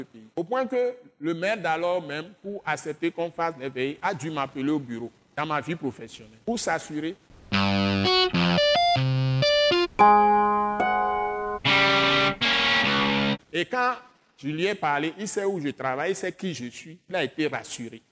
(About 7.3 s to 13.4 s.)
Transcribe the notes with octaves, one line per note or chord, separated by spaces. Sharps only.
G2
F#4
F2
D5
F5
C3
D5
F4
G#3 G#5 D7
F#5
C#3 G3
A#3 C#4
C#2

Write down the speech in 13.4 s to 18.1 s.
Et quand je lui ai parlé, il sait où je travaille, il sait qui je suis, il a été rassuré.